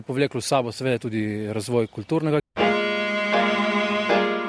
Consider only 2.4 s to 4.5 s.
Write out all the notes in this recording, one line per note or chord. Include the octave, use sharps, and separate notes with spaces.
G3 G#3 A#3 F4 G#4
G3 A#3 F4 G#4
G3 A#3 F4 G#4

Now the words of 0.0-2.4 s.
povleklo s sabo seveda tudi razvoj kulturnega